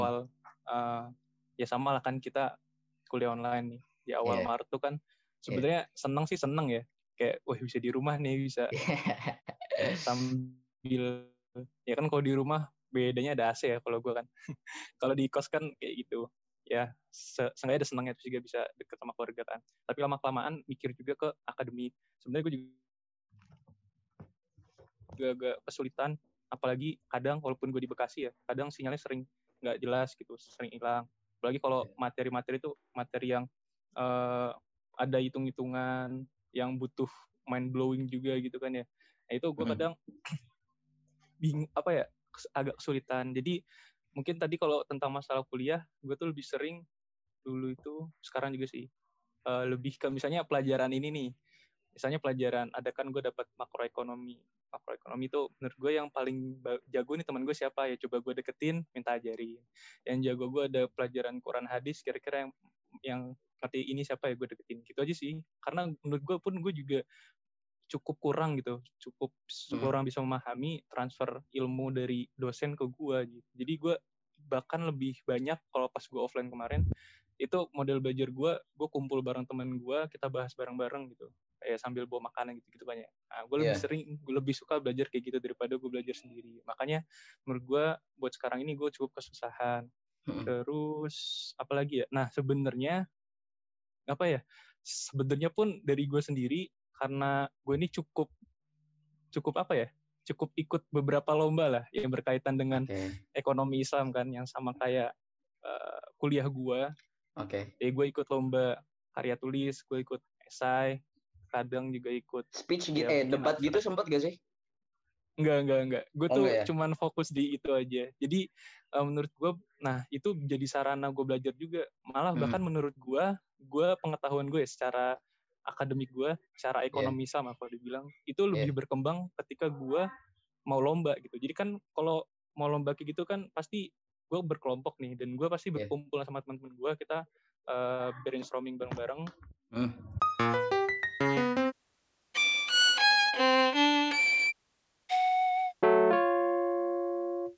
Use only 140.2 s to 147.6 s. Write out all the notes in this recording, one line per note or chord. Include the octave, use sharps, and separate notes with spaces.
D#6
A#2
B4
G4
B6
A#6
C#3
B3
C4
D6
F#6
G#5
C4
D4
D7
F#5
F#3 A3
F4 C#5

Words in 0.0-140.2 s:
awal eh, ya sama lah kan kita kuliah online nih di awal Iya. Maret tuh kan sebenarnya seneng sih seneng ya. Kayak wah bisa di rumah nih bisa sambil ya kan kalau di rumah bedanya ada AC ya kalau gue kan. kalau di kos kan kayak gitu. Ya, se seenggaknya ada senangnya terus juga bisa deket sama keluarga kan. Tapi lama kelamaan mikir juga ke akademi. Sebenarnya gue juga juga agak kesulitan apalagi kadang walaupun gue di Bekasi ya kadang sinyalnya sering nggak jelas gitu sering hilang apalagi kalau Iya. materi-materi itu materi yang eh, ada hitung-hitungan yang butuh mind blowing juga gitu kan ya nah, itu gue Hmm. kadang bingung apa ya agak kesulitan. Jadi mungkin tadi kalau tentang masalah kuliah gue tuh lebih sering dulu itu sekarang juga sih uh, lebih ke misalnya pelajaran ini nih. Misalnya pelajaran ada kan gue dapat makroekonomi. Makroekonomi itu menurut gue yang paling jago nih teman gue siapa ya? Coba gue deketin minta ajarin. Yang jago gue ada pelajaran Quran hadis kira-kira yang yang ngerti ini siapa ya? Gue deketin. Gitu aja sih. Karena menurut gue pun gue juga cukup kurang gitu. Cukup hmm. kurang bisa memahami transfer ilmu dari dosen ke gue gitu. Jadi gue bahkan lebih banyak kalau pas gue offline kemarin itu model belajar gue gue kumpul bareng temen gue kita bahas bareng-bareng gitu. Kayak sambil bawa makanan gitu gitu banyak. Nah, gue lebih yeah. sering gue lebih suka belajar kayak gitu daripada gue belajar sendiri. Makanya menurut gue buat sekarang ini gue cukup kesusahan. Hmm. terus apa lagi ya? Nah sebenarnya apa ya? Sebenarnya pun dari gue sendiri karena gue ini cukup cukup apa ya cukup ikut beberapa lomba lah yang berkaitan dengan okay. ekonomi Islam kan yang sama kayak uh, kuliah gue. Oke. Okay. gue ikut lomba karya tulis, gue ikut esai, kadang juga ikut speech gitu. Ya, eh debat gitu sempat gak sih? Enggak, enggak, enggak. Gue oh, tuh ya? cuman fokus di itu aja. Jadi uh, menurut gue, nah itu jadi sarana gue belajar juga. Malah hmm. bahkan menurut gue, gue pengetahuan gue ya, secara akademik gue, secara ekonomi yeah. sama kalau dibilang, itu lebih yeah. berkembang ketika gue mau lomba gitu. Jadi kan kalau mau lomba kayak gitu kan pasti gue berkelompok nih, dan gue pasti iya. berkumpul yeah. sama teman-teman gue, kita uh, brainstorming bareng-bareng. Hmm.